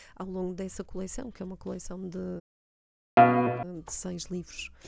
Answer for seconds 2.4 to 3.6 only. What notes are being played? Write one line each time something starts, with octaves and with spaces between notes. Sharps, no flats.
B2 F5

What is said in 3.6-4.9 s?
de seis livros.